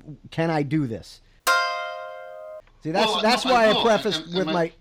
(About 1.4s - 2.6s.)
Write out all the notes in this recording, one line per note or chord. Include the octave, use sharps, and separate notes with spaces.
C5 D#5 F5